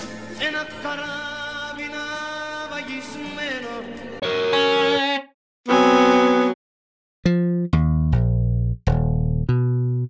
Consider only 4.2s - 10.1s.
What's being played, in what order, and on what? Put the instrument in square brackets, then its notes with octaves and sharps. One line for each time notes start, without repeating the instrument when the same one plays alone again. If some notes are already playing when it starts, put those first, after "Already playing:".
[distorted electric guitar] A#4 C#5
[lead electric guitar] C#4
[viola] F#3 [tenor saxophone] B3 [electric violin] C4 G#5
[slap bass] F3
D#2
A#1
D#1
B2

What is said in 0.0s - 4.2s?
ένα καράβι βαγισμένο